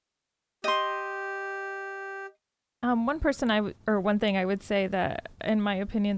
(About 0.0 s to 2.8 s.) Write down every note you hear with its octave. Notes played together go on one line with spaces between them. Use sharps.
G4 D#5 C6